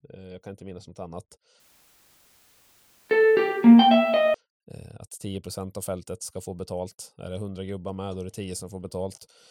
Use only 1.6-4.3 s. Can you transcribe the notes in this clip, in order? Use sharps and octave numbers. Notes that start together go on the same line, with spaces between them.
A4
G4
A#3
G5
E5
D#5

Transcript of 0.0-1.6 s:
Eh, jag kan inte minnas något annat.